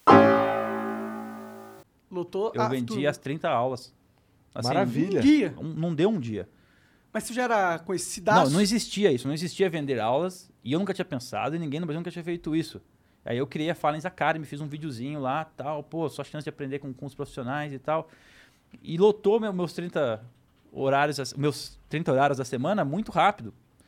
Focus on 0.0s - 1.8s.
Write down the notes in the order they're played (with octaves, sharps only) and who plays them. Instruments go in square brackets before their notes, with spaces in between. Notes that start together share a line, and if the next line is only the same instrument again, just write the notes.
[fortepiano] A1 C#4 G4 C6 E6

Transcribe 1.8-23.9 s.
Lotou Eu vendi as 30 aulas. Assim, Maravilha. Um dia. um- não deu um dia. Mas você já era conhecido? Não, não existia isso. Não existia vender aulas. E eu nunca tinha pensado e ninguém no Brasil nunca tinha feito isso. Aí eu criei a Falens Academy, fiz um videozinho lá, tal, pô, só chance de aprender com, com os profissionais e tal. E lotou meu- meus 30 horários, meus 30 horários da semana muito rápido.